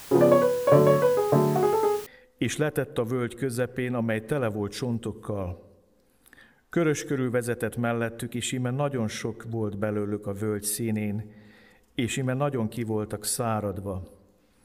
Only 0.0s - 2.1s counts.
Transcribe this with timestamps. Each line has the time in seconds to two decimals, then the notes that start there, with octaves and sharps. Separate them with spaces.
0.11 C#3 F3 B3
0.21 D5
0.32 C#5
0.42 B4
0.67 C#5
0.72 D3 F#3 A3 D5
0.87 C#5
1.02 B4
1.17 G#4
1.32 D3 F#3 A3
1.56 F#4
1.63 G#4
1.73 A4
1.83 G#4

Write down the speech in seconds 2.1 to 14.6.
és letett a völgy közepén, amely tele volt csontokkal. Körös körül vezetett mellettük, és ime nagyon sok volt belőlük a völgy színén, és ime nagyon ki voltak száradva.